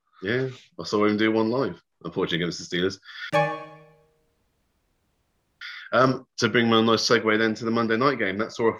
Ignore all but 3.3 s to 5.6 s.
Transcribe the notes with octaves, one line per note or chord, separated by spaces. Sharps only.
D#3 D5 G#5 C#6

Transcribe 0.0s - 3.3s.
Yeah, I saw him do one live, unfortunately, against the Steelers.